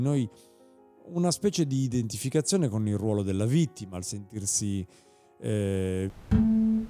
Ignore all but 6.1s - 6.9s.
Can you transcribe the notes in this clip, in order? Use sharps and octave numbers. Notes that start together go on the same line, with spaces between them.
A3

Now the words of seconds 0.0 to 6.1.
noi una specie di identificazione con il ruolo della vittima, al sentirsi eh,